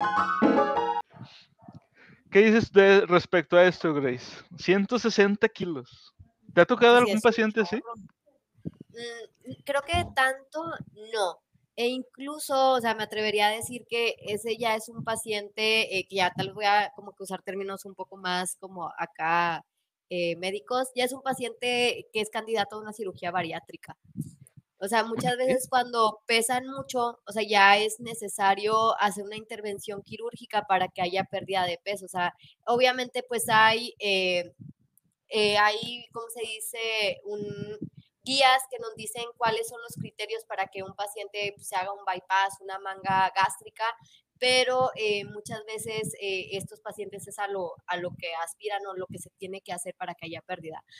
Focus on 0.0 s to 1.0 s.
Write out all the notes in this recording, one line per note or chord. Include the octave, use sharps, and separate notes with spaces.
G#5 C6 F#6
C#6 D#6 E6 F#6
A3 A#3 C4 C#4 D#4
G#4 C#5 D5 D6
A#4 G#5 A#5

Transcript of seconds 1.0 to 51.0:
¿Qué dices de, respecto a esto, Grace? 160 kilos. ¿Te ha tocado algún paciente así? Mm, creo que tanto no. E incluso, o sea, me atrevería a decir que ese ya es un paciente eh, que ya tal vez voy a como que usar términos un poco más como acá eh, médicos, ya es un paciente que es candidato a una cirugía bariátrica. O sea, muchas veces cuando pesan mucho, o sea, ya es necesario hacer una intervención quirúrgica para que haya pérdida de peso. O sea, obviamente pues hay, eh, hay, ¿cómo se dice? Un, guías que nos dicen cuáles son los criterios para que un paciente pues, se haga un bypass, una manga gástrica, pero eh, muchas veces eh, estos pacientes es a lo, a lo que aspiran o lo que se tiene que hacer para que haya pérdida.